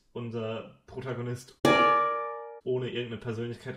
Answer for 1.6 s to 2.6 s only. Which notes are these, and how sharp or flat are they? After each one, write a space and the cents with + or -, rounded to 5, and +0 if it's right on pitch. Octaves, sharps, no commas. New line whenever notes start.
A#4 +0 D5 +0 G#5 +25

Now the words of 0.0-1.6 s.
unser Protagonist